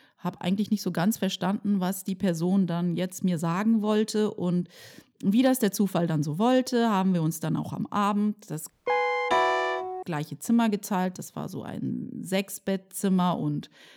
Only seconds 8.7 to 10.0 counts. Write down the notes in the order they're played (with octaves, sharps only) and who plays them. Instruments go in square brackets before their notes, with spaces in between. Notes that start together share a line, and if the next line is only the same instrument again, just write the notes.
[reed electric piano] B4 G#5 [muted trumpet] C6
[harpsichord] E4 [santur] F#4 C#6 [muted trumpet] D5